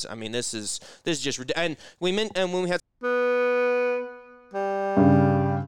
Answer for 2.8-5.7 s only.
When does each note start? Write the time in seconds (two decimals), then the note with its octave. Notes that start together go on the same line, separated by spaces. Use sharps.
3.04 B3
4.54 G3
4.97 G2 C#3